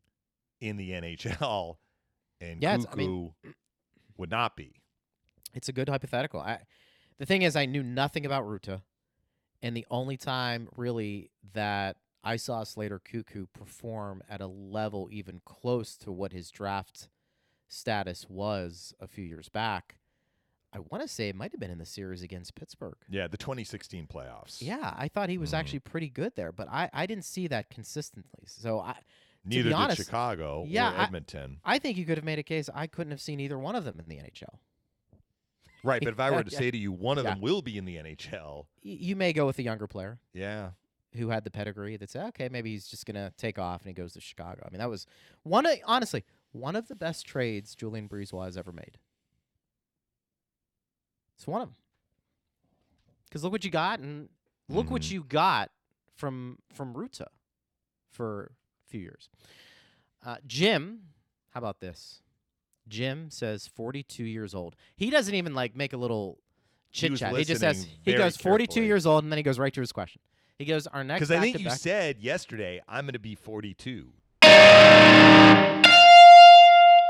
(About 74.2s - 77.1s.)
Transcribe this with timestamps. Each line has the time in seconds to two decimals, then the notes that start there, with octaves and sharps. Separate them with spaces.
74.44 G3 D#4
75.85 F5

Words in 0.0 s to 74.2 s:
in the NHL, and Yeah, Koekkoek I mean- would not be? It's a good hypothetical. I, the thing is, I knew nothing about Rutta, and the only time really that I saw Slater Koekkoek perform at a level even close to what his draft status was a few years back. I want to say it might have been in the series against Pittsburgh. Yeah, the 2016 playoffs. Yeah, I thought he was mm-hmm. actually pretty good there, but I, I didn't see that consistently. So I Neither did honest, Chicago yeah, or I- Edmonton. I think you could have made a case I couldn't have seen either one of them in the NHL. right, but if I were to Yeah. say to you, one of them will be in the NHL. You may go with a younger player Yeah. Who had the pedigree that said, okay, maybe he's just gonna take off and he goes to Chicago. I mean, that was one of honestly one of the best trades Julien BriseBois has ever made. It's one of them. Because look what you got, and look what Mm-hmm. you got from from Rutta for a few years. Uh, Jim, how about this? Jim says 42 years old. He doesn't even like make a little chit chat. He just says he goes 42 carefully. years old, and then he goes right to his question. He goes, "Our next Because I think you said yesterday, I'm going to be 42